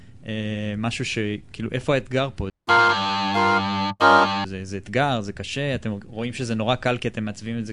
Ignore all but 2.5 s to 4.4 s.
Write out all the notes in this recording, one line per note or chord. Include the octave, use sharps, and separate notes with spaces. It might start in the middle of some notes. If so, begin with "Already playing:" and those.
G2 F4 A#4 F5
G#2
G2
F4 A#4 F5
G2 C#4 F4 A#4 D#5